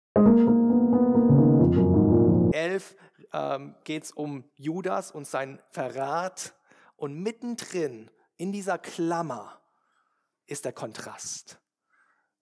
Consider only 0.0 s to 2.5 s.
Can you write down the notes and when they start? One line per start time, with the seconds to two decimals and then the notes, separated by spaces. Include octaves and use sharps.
0.16 G#3
0.26 A#3
0.47 A#3
0.70 B3
0.93 B3
1.15 A#3
1.29 C#3
1.38 D#3
1.59 F2
1.76 F#2
1.94 G#2
2.11 A#2
2.27 F3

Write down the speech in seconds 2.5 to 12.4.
11 ähm, geht es um Judas und sein Verrat. Und mittendrin in dieser Klammer ist der Kontrast,